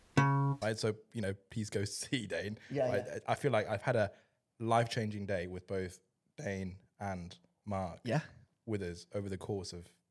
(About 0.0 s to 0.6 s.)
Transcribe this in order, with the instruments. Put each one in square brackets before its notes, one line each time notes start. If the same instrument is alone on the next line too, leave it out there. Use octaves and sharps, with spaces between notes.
[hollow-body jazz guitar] C#3